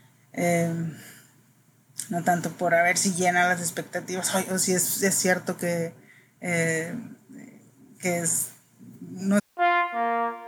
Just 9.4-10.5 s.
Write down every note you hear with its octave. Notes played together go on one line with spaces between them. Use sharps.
F4
A#3